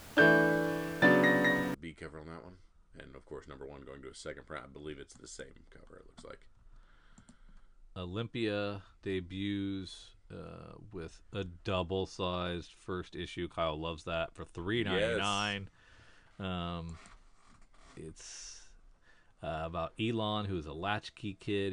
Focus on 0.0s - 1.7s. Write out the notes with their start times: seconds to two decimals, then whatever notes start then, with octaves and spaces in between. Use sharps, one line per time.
0.17 E3 A3 D4 G6
1.02 C#3 F#3 B3 D4 A6
1.24 A#6
1.44 A#6